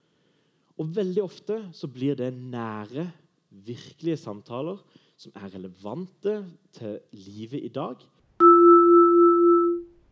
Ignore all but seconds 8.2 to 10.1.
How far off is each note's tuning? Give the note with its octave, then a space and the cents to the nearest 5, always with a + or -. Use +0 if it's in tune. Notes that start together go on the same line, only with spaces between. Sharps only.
F4 -20 E6 +0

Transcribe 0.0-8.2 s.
Og veldig ofte så blir det nære, virkelige samtaler som er relevante til livet i dag.